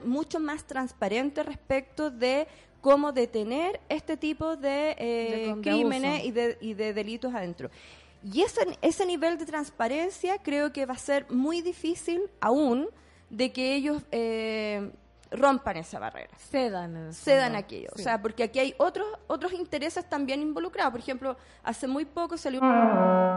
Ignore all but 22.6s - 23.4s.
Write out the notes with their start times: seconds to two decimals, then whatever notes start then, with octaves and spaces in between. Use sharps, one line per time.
22.61 C4
22.72 A#3
22.84 A3
22.94 F#3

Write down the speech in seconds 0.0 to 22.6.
mucho más transparentes respecto de cómo detener este tipo de, eh, crímenes y de, y de delitos adentro. Y ese, ese nivel de transparencia creo que va a ser muy difícil aún de que ellos eh, rompan esa barrera. Cedan. Cedan aquello. O sea, porque aquí hay otros, otros intereses también involucrados. Por ejemplo, hace muy poco salió